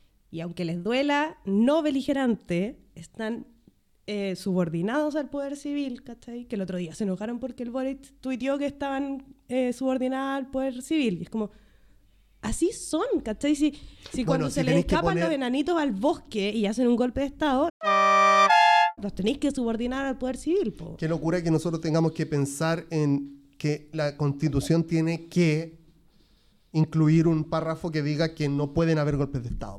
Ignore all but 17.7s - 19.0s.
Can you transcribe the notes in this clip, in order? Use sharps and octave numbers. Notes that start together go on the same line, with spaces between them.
G3 D#5 D6
F5 G#5 A5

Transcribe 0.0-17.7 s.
Y aunque les duela, no beligerante, están eh, subordinados al poder civil, ¿cachai? Que el otro día se enojaron porque el Boric tuiteó que estaban eh, subordinados al poder civil. Y es como, así son, ¿cachai? Si, si cuando se les escapan los enanitos al bosque y hacen un golpe de Estado,